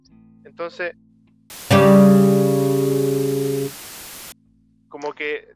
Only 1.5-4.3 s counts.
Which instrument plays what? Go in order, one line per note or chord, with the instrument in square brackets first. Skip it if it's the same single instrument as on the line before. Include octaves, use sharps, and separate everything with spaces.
[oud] C#3 G3 G4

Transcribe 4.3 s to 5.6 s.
como que